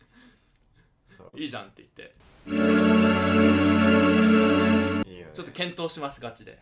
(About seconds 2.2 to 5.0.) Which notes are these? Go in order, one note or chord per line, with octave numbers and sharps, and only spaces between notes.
F#2 A3 D4 C#5 E6 F6